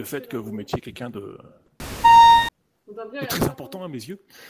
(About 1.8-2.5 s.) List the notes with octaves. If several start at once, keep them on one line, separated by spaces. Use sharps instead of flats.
A#5